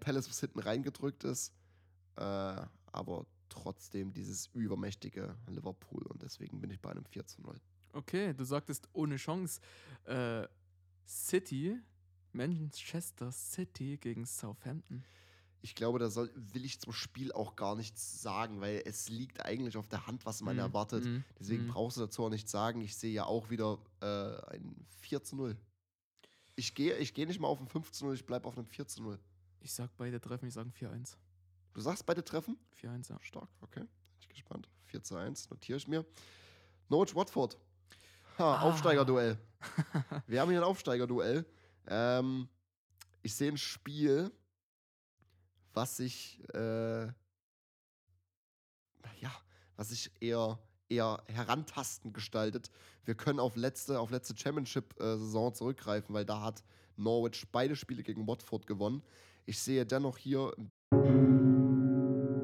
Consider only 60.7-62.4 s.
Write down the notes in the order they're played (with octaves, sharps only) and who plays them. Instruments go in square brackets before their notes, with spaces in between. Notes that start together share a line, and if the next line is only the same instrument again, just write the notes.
[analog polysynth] A#2 G#3 C#4 F#4 [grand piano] C#3
[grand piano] C3
C3